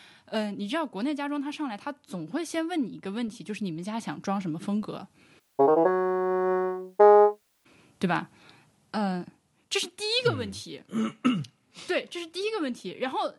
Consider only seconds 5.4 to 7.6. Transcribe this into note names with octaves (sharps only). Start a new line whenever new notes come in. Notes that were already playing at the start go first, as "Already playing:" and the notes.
C#3
D#3
E3
F#3
G#3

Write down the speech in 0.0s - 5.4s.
呃，你知道国内家装他上来，他总会先问你一个问题，就是你们家想装什么风格，